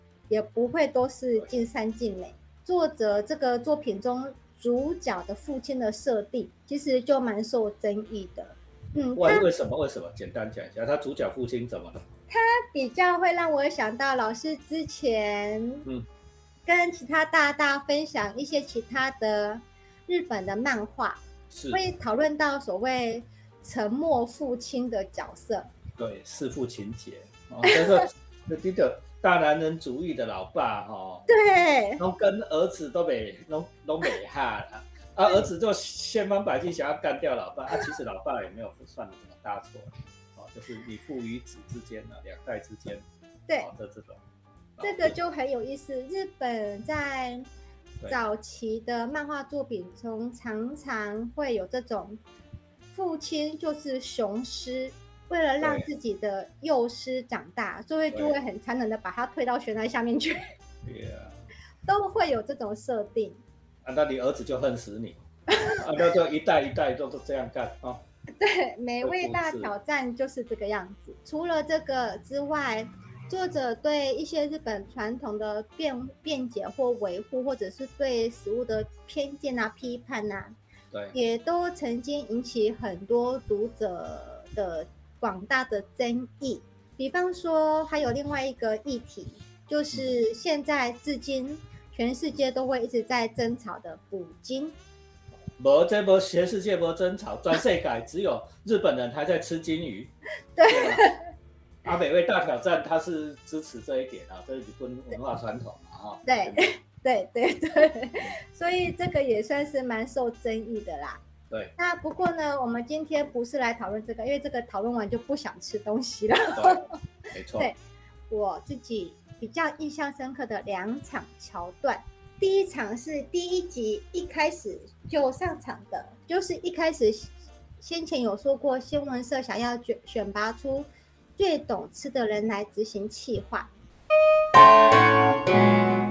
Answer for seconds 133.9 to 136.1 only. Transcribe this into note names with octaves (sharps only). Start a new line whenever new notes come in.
D#5
A3 D4 C#5 G5 A5 C6 A#6
A2 C#4 F#5
A#2 F#3 G#3 B3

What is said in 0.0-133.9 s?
也不会都是尽善尽美。作者这个作品中主角的父亲的设定，其实就蛮受争议的。嗯，他为为什么？为什么？简单讲一下，他主角父亲怎么了？他比较会让我想到老师之前，嗯，跟其他大大分享一些其他的日本的漫画，是会讨论到所谓沉默父亲的角色。对弑父情节哦，就是那这个大男人主义的老爸哈，对，然后跟儿子都没都都没哈了。啊，儿子就千方百计想要干掉老爸，啊，其实老爸也没有犯了什么大错，哦，就是你父与子之间呢，两代之间，对哦的这种，这个就很有意思。日本在早期的漫画作品中，常常会有这种父亲就是雄狮，为了让自己的幼狮长大，所以就对会很残忍的把它推到悬崖下面去，对啊，都会有这种设定。啊，那你儿子就恨死你，啊，那就一代一代都都这样干啊，对，美味大挑战就是这个样子。除了这个之外，作者对一些日本传统的辩辩解或维护，或者是对食物的偏见啊、批判啊，对，也都曾经引起很多读者的广大的争议。比方说，还有另外一个议题，就是现在至今全世界都会一直在争吵的捕鲸。不这波全世界无争吵，全世改只有日本人还在吃金鱼。对吧，啊，美味大挑战他是支持这一点啊，这是日本文化传统嘛，哈。对对对对，所以这个也算是蛮受争议的啦。对那不过呢，我们今天不是来讨论这个，因为这个讨论完就不想吃东西了。对，没错。对我自己比较印象深刻的两场桥段，第一场是第一集一开始就上场的，就是一开始先前有说过，新闻社想要选选拔出最懂吃的人来执行企划。